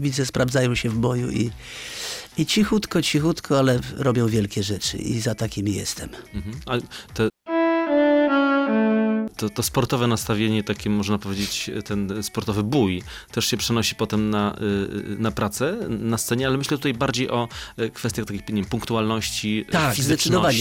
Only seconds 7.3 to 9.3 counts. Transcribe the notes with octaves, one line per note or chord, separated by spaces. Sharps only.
E4
D4
C#4
A3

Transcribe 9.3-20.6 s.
to, to sportowe nastawienie, takie można powiedzieć, ten sportowy bój, też się przenosi potem na, na pracę, na scenie, ale myślę tutaj bardziej o kwestiach takich, nie wiem, punktualności, Tak, fizyczności.